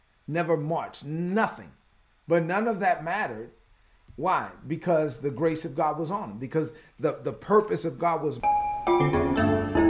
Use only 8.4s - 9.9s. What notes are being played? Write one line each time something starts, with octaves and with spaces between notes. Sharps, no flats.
G#5
F4 F#5 G5 D6
D3 C4
E2 C#3
G2 A3 A4
D#2 G#3 D#4 E4 G5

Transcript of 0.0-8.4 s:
Never marched. Nothing. But none of that mattered why? Because the grace of God was on him, because the, the purpose of God was